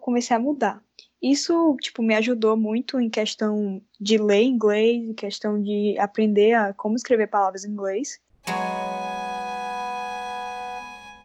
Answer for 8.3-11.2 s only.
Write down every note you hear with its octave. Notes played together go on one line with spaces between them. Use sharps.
F#3 G#3 B3 G#4 G#5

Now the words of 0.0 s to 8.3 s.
comecei a mudar. Isso, tipo, me ajudou muito em questão de ler inglês, em questão de aprender a como escrever palavras em inglês.